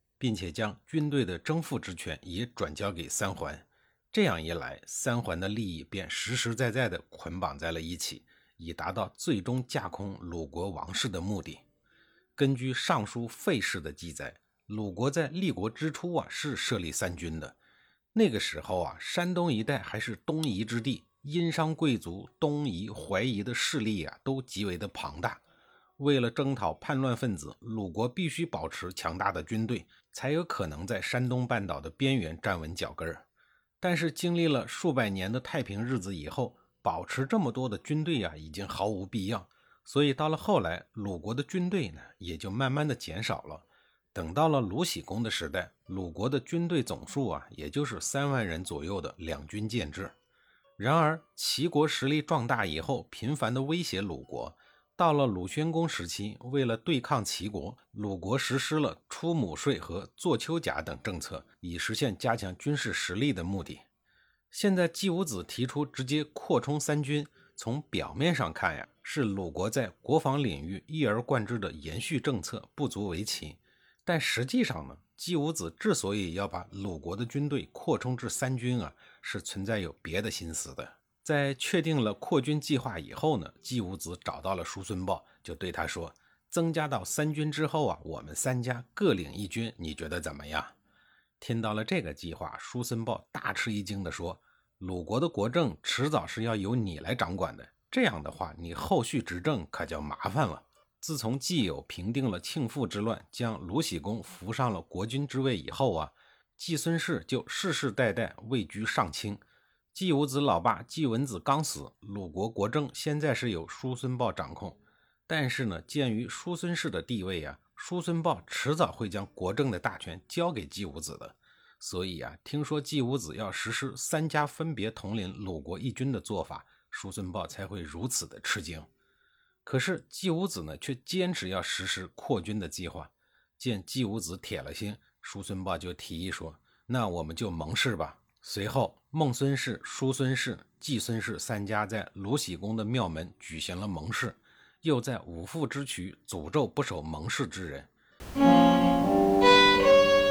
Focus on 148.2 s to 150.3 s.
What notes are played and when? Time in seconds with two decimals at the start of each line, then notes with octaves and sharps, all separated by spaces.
148.38 F3 A#3 C#4
148.99 G2
149.43 B4
149.83 C#5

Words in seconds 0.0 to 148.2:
并且将军队的征赋之权也转交给三桓。这样一来，三环的利益便实实在在地捆绑在了一起，以达到最终架空鲁国王室的目的。根据《尚书费氏》的记载，鲁国在立国之初啊是设立三军的。那个时候啊，山东一带还是东夷之地，殷商贵族、东夷、淮夷的势力啊都极为的庞大。为了征讨叛乱分子，鲁国必须保持强大的军队，才有可能在山东半岛的边缘站稳脚跟儿。但是经历了数百年的太平日子以后，保持这么多的军队呀，已经毫无必要。所以到了后来，鲁国的军队呢，也就慢慢的减少了。等到了鲁僖公的时代，鲁国的军队总数啊，也就是三万人左右的两军建制。然而齐国实力壮大以后，频繁的威胁鲁国。到了鲁宣公时期，为了对抗齐国，鲁国实施了出亩税和坐丘甲等政策，以实现加强军事实力的目的。现在季武子提出直接扩充三军，从表面上看呀，是鲁国在国防领域一而贯之的延续政策，不足为奇。但实际上呢，季武子之所以要把鲁国的军队扩充至三军啊，是存在有别的心思的。在确定了扩军计划以后呢，季武子找到了叔孙豹，就对他说：“增加到三军之后啊，我们三家各领一军，你觉得怎么样？”听到了这个计划，叔孙豹大吃一惊地说：“鲁国的国政迟早是要由你来掌管的，这样的话，你后续执政可就麻烦了。”自从季友平定了庆父之乱，将鲁僖公扶上了国君之位以后啊，季孙氏就世世代代位居上卿。季武子老爸季文子刚死，鲁国国政现在是由叔孙豹掌控。但是呢，鉴于叔孙氏的地位啊，叔孙豹迟早会将国政的大权交给季武子的。所以啊，听说季武子要实施三家分别统领鲁国一军的做法，叔孙豹才会如此的吃惊。可是季武子呢，却坚持要实施扩军的计划。见季武子铁了心，叔孙豹就提议说：“那我们就盟誓吧。”随后，孟孙氏、叔孙氏、季孙氏三家在鲁僖公的庙门举行了盟誓，又在五父之渠诅咒不守盟誓之人。